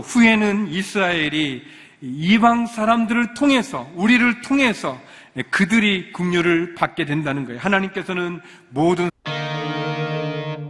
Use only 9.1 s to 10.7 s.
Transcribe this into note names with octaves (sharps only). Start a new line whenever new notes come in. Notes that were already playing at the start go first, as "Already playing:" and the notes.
D3 D#3 A#3 A#4